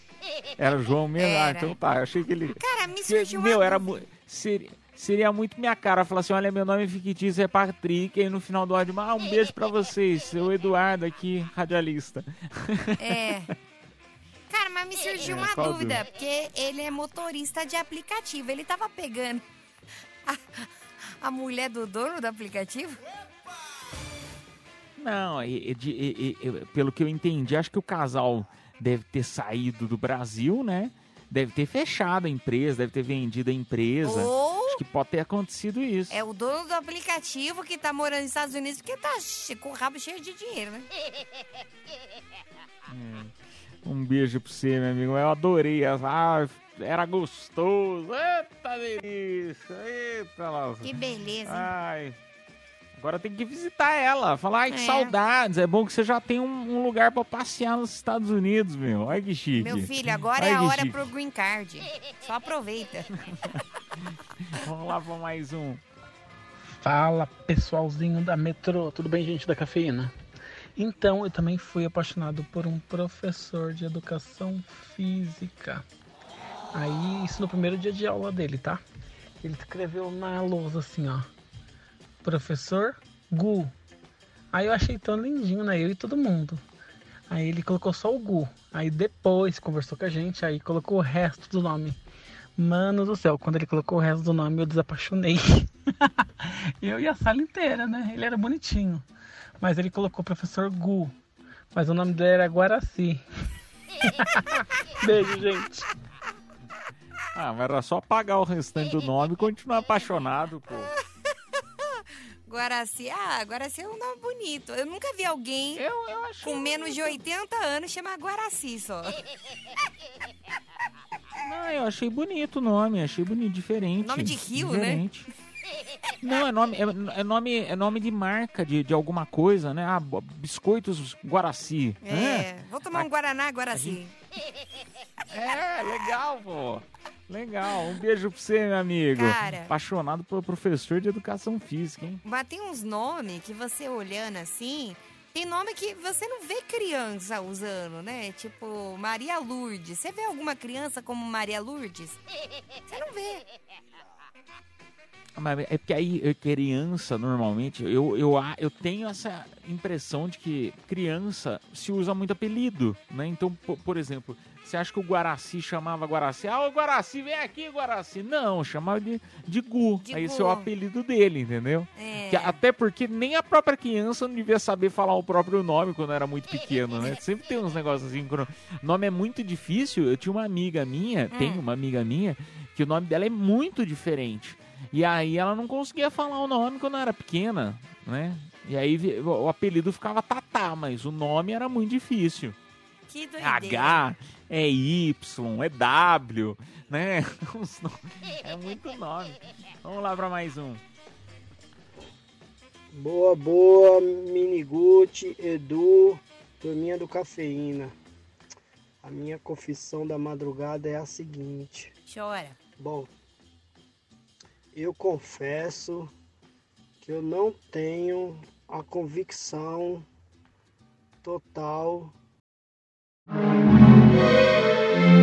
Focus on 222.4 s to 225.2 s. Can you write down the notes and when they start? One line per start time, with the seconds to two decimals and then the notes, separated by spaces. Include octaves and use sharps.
223.26 D3 D#3 G#3
223.61 E2 C3 G#3 A3 F#4
224.08 B4 C5 D#5 C#6
224.50 A4
224.85 F3 C4 A4 C5